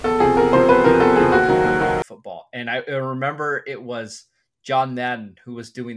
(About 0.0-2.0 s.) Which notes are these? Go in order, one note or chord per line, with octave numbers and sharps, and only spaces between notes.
E2 A4
C3 F3 G#4
E2 A#4
C3 F3 C5
E2 B4
C3 F3 A#4
E2 A4
C3 F3 G#4
D#2 F#4
D#3 F#3
D#2
D#3 F#3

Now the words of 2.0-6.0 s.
Football. And I, I remember it was John Madden who was doing